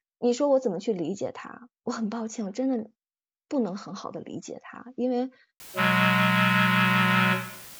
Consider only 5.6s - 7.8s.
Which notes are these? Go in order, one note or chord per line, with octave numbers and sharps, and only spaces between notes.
B2 F#3 G#3